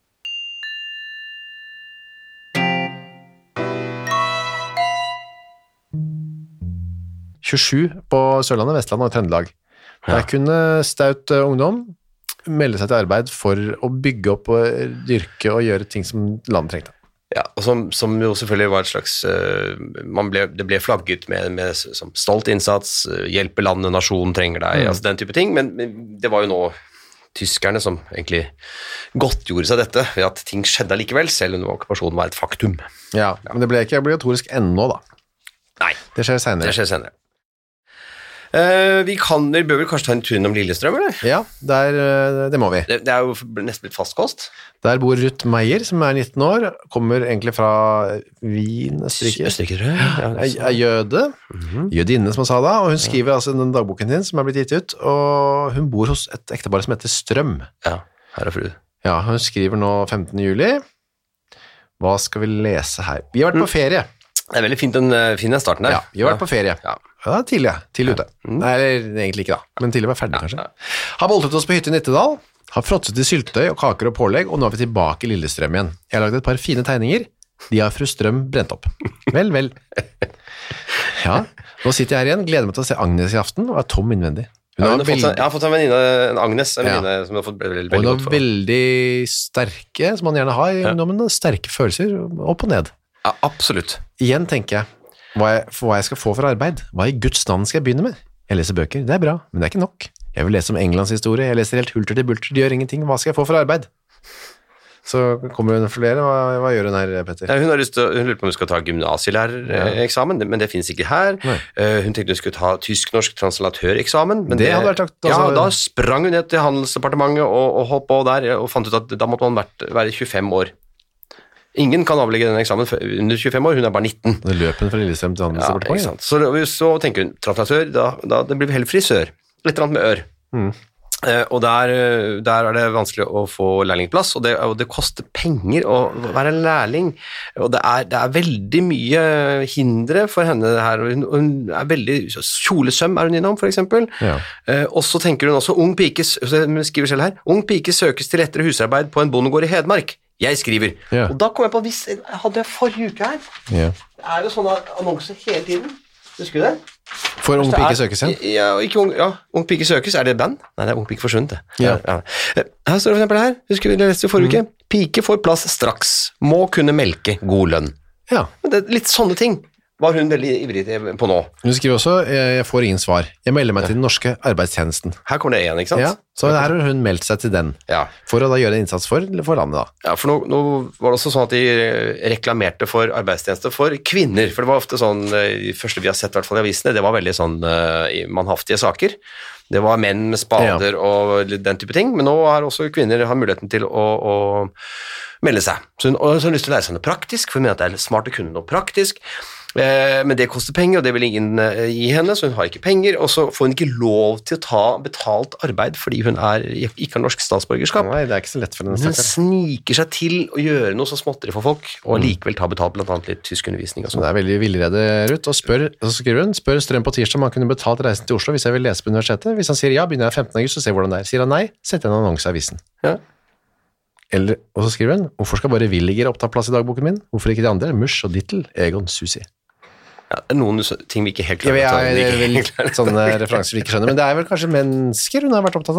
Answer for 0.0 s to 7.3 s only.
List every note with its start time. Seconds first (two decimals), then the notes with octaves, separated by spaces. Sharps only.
0.25 F7
0.63 A6
2.55 C3 F3 B6 D7 F7
3.56 B2 G3 E4
4.07 E5 B5 C#6 A#6
4.77 F5 B5 F7
5.93 D#3
6.61 F2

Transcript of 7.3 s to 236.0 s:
27 på Sørlandet, Vestlandet og Trøndelag. Ja. Der kunne staut eh, ungdom melde seg til arbeid for å bygge opp og dyrke og gjøre ting som landet trengte. Ja, og som, som jo selvfølgelig var et slags eh, man ble, Det ble flagget med, med som stolt innsats, hjelpe landet, nasjonen trenger deg, altså den type ting, men, men det var jo nå tyskerne som egentlig godtgjorde seg dette ved at ting skjedde likevel, selv om okkupasjonen var et faktum. Ja, Men det ble ikke obligatorisk ennå, da. Nei, Det skjer senere. det skjer senere. Eh, vi, kan, vi bør vel kanskje ta en tur innom Lillestrøm, eller? Ja, der, eh, det må vi. Det, det er jo nesten blitt fastkost. Der bor Ruth Meyer, som er 19 år, kommer egentlig fra Wien, Østerrike. Østerrike, tror jeg. Ja, Er, er jøde, jødinne som hun sa da, og hun skriver altså den dagboken sin som er blitt gitt ut, og hun bor hos et ektepar som heter Strøm. ja, her er fru. Ja, hun skriver nå 15. juli. Hva skal vi lese her? Vi har vært på ferie. Det er veldig fint den, eh, fin den starten der. Ja, vi har vært på ferie. Ja. Ja, tidlig, ja. Tidlig ute. Nei, eller egentlig ikke da, men tidlig var ferdig kanskje. Har boltet oss på hytte i Nittedal, har fråtset i syltetøy og kaker og pålegg, og nå er vi tilbake i Lillestrøm igjen. Jeg har lagd et par fine tegninger. De har fru Strøm brent opp. Vel, vel. Ja, nå sitter jeg her igjen, gleder meg til å se Agnes i aften, og er tom innvendig. Hun Ja, hun har fått, veldig, jeg har fått en venninne, en Agnes, en Ja. venninne som har fått veldig, veldig godt for. hun har veldig sterke, som man gjerne har i ungdommen, sterke følelser opp og ned. Ja, absolutt. Igjen tenker jeg, hva jeg, hva jeg skal få for arbeid, hva i Guds navn skal jeg begynne med? Jeg leser bøker, det er bra, men det er ikke nok. Jeg vil lese om Englands historie, jeg leser helt hulter til bulter, det gjør ingenting, hva skal jeg få for arbeid? Så kommer hun flere, hva, hva gjør hun her, Petter? Ja, hun, har lyst til, hun lurer på om hun skal ta gymnasielærereksamen, ja. men det finnes ikke her. Nei. Eh, hun tenkte hun skulle ta tysk-norsk translatøreksamen. Men Det hadde vært Ja, altså- da sprang hun ned til Handelsdepartementet og, og holdt på der, og fant ut at da måtte man vært, være 25 år. Ingen kan avlegge den eksamen under 25 år, hun er bare 19. Det løp hun fra Lillestrøm til Ja, Handelsdepartementet. sant. Så, så tenker hun translatør, da, da det blir vi heller frisør. Litt annet med ør. Mm. Uh, og der, eh, der er det vanskelig å få lærlingplass, og det, og det koster penger å være lærling. Og det er, det er veldig mye hindre for henne her. Hun, hun er veldig Kjolesøm er hun innom, eksempel. Ja. Uh, og så tenker hun også ung pike, hun skriver selv her, ung pike søkes til lettere husarbeid på en bondegård i Hedmark. Jeg skriver. Ja. Og da kom jeg på, hvis, hadde jeg forrige uke her, Ja. det er jo sånne annonser hele tiden. Husker du det? For ung pike søkes igjen? Ja, ikke ung, ja, ung pike søkes. Er det et band? Nei, det er Ung pike forsvunnet. det. Ja. Ja. Her står det for eksempel her, husker vi det leste i forrige Mm. uke. Pike får plass straks. Må kunne melke god lønn. Ja. Det er litt sånne ting var hun veldig ivrig på nå. Hun skriver også, jeg jeg får ingen svar. Jeg melder meg til den norske arbeidstjenesten. Her kommer det igjen, ikke sant? Ja, så her har hun meldt seg til den. Ja. For å da gjøre en innsats for, for landet da. Ja, for nå, nå var det også sånn at de reklamerte for arbeidstjeneste for kvinner, for det var ofte sånn, eh, de første vi har sett i hvert fall i avisene, det var veldig sånn eh, mannhaftige saker. Det var menn med spader og den type ting, men nå har også kvinner har muligheten til å, å melde seg. Så hun, og så har hun lyst til å lære seg noe praktisk, for hun mener at det er smart å kunne noe praktisk, eh, men det koster penger, og det vil ingen eh, gi henne, så hun har ikke penger, og så får hun ikke lov til å ta betalt arbeid fordi hun er, ikke har norsk statsborgerskap. Nei, det er ikke så lett for henne. Hun sniker seg til å gjøre noe så småtteri for folk, og likevel ta betalt annet litt tyskundervisning og Så sånn. det er veldig villrede, Ruth. Og, spør, så skriver hun spør Strøm på tirsdag om han kunne betalt reisen til Oslo hvis jeg vil lese på universitetet. Hvis han sier ja, begynner jeg 15. august og ser hvordan det er. Sier han nei, setter jeg en annonse i avisen. Ja. Eller, og så skriver hun hvorfor skal bare Williger oppta plass i dagboken min? Hvorfor ikke de andre? Mush og Dittel, Egon, Susi. Ja, det er noen ting vi ikke helt Jeg, klarer jeg, vi jeg, ikke klarer. sånne referanser vi ikke skjønner, men det er vel kanskje mennesker hun har vært opptatt